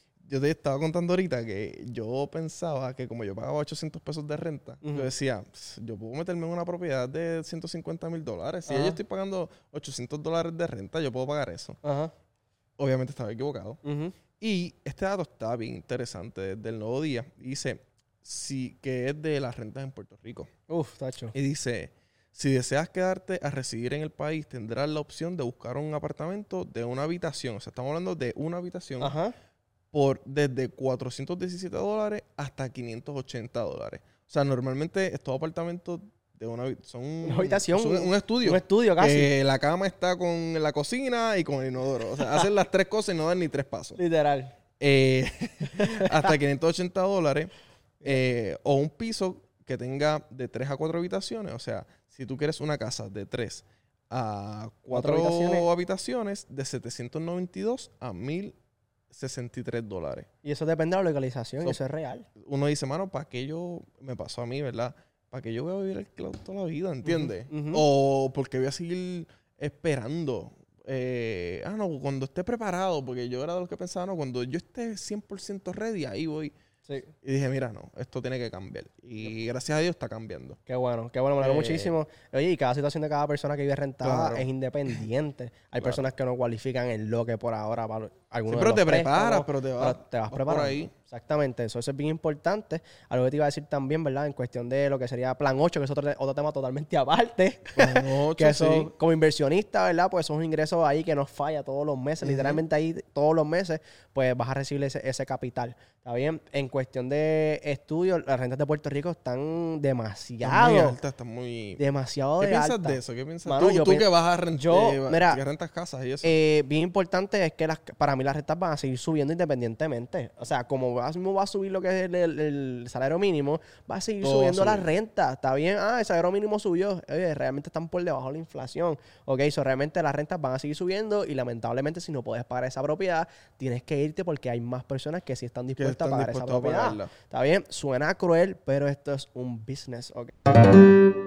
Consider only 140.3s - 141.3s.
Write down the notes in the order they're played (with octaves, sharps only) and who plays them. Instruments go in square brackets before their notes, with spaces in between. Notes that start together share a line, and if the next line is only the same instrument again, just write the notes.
[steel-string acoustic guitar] C#3
A#2
G2
G3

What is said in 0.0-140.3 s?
yo te estaba contando ahorita que yo pensaba que como yo pagaba 800 pesos de renta, yo decía, "Pss, yo puedo meterme en una propiedad de 150 mil dólares. Si Ajá. yo estoy pagando 800 dólares de renta, yo puedo pagar eso. Ajá. Obviamente estaba equivocado. Y este dato está bien interesante desde el nuevo día. Dice si, que es de las rentas en Puerto Rico. Uf, tacho. Y dice, si deseas quedarte a residir en el país, tendrás la opción de buscar un apartamento de una habitación. O sea, estamos hablando de una habitación Ajá. por desde 417 dólares hasta 580 dólares. O sea, normalmente estos apartamentos de una son Una habitación, son un estudio. Un estudio casi. Que la cama está con la cocina y con el inodoro. O sea, hacen las tres cosas y no dan ni tres pasos. Literal. Eh, hasta 580 dólares. Eh, o un piso que tenga de 3 a 4 habitaciones. O sea, si tú quieres una casa de 3 a 4 Cuatro habitaciones. habitaciones. de 792 a 1063 dólares. Y eso depende de la localización, So- eso es real. Uno dice, mano, ¿para qué yo, me pasó a mí, ¿verdad? ¿Para qué yo voy a vivir alquilado toda la vida, entiendes? O porque voy a seguir esperando. Eh, ah, no, cuando esté preparado, porque yo era de los que pensaba, no, cuando yo esté 100% ready, ahí voy. Sí. Y dije, mira, no, esto tiene que cambiar. Y gracias a Dios está cambiando. Qué bueno, qué bueno, me alegro Eh, muchísimo. Oye, y cada situación de cada persona que vive rentada Claro. es independiente. Hay Claro. personas que no cualifican en lo que por ahora, valo- Sí, de pero los te preparas, pero te vas- te vas vas por preparando. ahí. Exactamente, eso, eso es bien importante. Algo que te iba a decir también, ¿verdad? En cuestión de lo que sería Plan 8, que es otro, otro tema totalmente aparte. Plan ocho, que eso, sí. como inversionista, ¿verdad? Pues son ingresos ahí que nos falla todos los meses. Literalmente ahí todos los meses, pues vas a recibir ese, ese capital. ¿Está bien? En cuestión de estudios, las rentas de Puerto Rico están Está demasiado, muy alta, está muy... demasiado ¿Qué de piensas alta. de eso? ¿Qué piensas? Mano, tú yo tú que vas a rentar, yo, mira, que rentas casas y eso. Eh, bien importante es que las, para mí las rentas van a seguir subiendo independientemente. O sea, como mismo va a subir lo que es el, el- el salario mínimo, va a seguir Todo va a subiendo la subir. renta. Está bien, ah, el salario mínimo subió. Oye, realmente están por debajo de la inflación. Ok, so realmente las rentas van a seguir subiendo y lamentablemente si no puedes pagar esa propiedad, tienes que irte porque hay más personas que sí están dispuestas están a pagar esa propiedad. Está bien, suena cruel, pero esto es un business, ok.